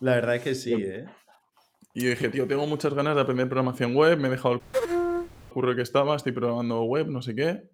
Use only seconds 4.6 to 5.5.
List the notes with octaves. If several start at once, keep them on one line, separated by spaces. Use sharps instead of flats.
C5
A#4
F4